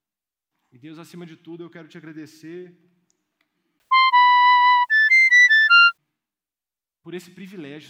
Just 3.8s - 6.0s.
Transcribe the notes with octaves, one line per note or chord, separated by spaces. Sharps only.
C6
B5
A6
C7
B6
A6
F6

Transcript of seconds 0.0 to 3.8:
E Deus, acima de tudo, eu quero te agradecer